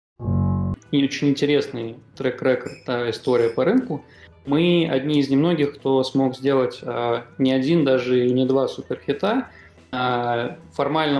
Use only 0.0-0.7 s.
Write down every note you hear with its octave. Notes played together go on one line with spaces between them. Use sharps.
F#1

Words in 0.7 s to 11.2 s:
очень интересный трек-рекорд, история по рынку. Мы одни из немногих, кто смог сделать не один, даже и не два суперхита— а, формально